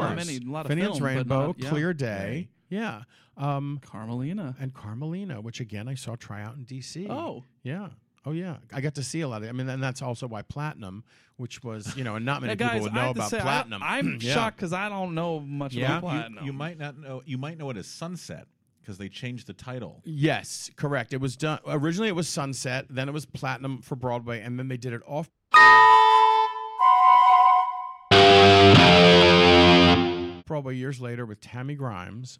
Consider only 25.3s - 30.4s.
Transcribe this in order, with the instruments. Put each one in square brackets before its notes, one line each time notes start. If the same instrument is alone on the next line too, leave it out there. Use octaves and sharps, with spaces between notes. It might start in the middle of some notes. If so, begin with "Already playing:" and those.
[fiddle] A4 [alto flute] B5 [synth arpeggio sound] D#6 A#6
[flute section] F#5 B5 C6
[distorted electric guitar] G2
B1 F2